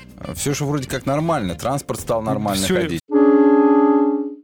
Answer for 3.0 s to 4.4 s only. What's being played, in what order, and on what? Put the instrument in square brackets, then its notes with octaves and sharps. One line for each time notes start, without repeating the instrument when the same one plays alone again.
[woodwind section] C#4 D4 G#4